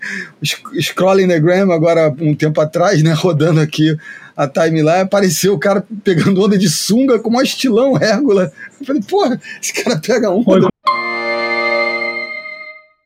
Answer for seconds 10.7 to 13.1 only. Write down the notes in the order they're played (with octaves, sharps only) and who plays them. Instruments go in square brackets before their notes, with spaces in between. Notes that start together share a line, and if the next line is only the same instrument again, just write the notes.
[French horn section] A#2 D5 [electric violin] D#5 C7 [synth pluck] C6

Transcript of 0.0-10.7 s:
sc- scrolling the gram agora um tempo atrás, né? rodando aqui a timeline, apareceu o cara pegando onda de sunga com um estilão Hérgula. Eu falei, porra, esse cara pega Pô, onda.